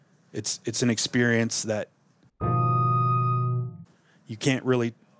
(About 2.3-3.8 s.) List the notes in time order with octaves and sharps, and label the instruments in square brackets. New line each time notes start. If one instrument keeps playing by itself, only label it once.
[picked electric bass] G#2 D#3 F3 [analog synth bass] B2 [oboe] D#6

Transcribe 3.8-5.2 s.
you can't really